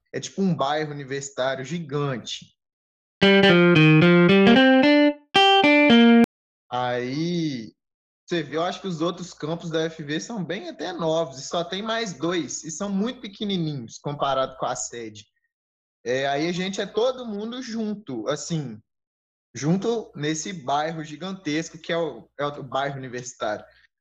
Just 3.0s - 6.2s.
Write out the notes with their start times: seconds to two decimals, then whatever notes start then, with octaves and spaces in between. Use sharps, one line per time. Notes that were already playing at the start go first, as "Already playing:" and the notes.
3.23 G3
3.43 G3
3.49 F3
3.76 D#3
4.02 F3
4.29 G3
4.47 A#3
4.56 C4
4.83 D4
5.36 G4
5.64 D4
5.90 A#3